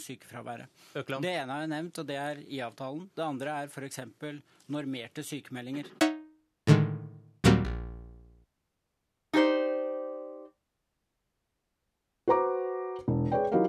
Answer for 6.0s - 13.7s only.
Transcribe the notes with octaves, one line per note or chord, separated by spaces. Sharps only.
D#4 C#5 E5 F#5
A2 D3 D#3 G#3
D#2 A#2 F#3 G3 A#3 C4
A#1
D#4 G4 G#4 C5 D5
F#4 B4 C5 A#5 D6
E1
G#4 B4 C#5 D5 G5
F#3 D#4 E4 G4 A#4 F5